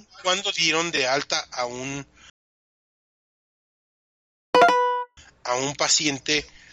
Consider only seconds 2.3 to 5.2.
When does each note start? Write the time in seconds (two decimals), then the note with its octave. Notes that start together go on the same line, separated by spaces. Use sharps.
4.55 B4
4.61 F5
4.68 B4